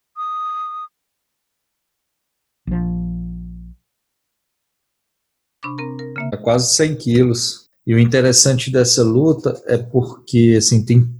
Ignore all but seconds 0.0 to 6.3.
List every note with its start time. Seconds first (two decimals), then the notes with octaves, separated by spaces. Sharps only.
0.17 D#6
2.67 A#1 F3
5.63 C3 D4 B5 C#6 D6
5.78 C4 A#4 A#5
5.99 A#4
6.16 C#3 A#3 E5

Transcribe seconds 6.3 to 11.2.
É, quase 100 quilos. E o interessante dessa luta é porque, assim, tem